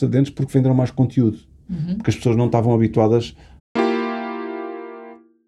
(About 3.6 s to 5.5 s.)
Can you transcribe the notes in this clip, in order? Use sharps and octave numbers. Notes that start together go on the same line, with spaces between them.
A#3 E4 F4 G4